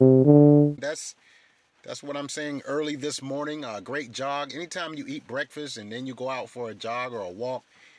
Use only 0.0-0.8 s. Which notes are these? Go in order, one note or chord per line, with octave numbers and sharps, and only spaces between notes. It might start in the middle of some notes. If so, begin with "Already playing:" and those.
Already playing: C3
D3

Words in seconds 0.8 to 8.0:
That's that's what I'm saying. Early this morning, uh, great jog. Anytime you eat breakfast and then you go out for a jog or a walk,